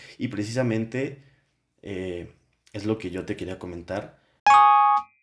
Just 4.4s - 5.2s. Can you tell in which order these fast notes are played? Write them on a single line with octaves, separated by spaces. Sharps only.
G#5 C#6 D#6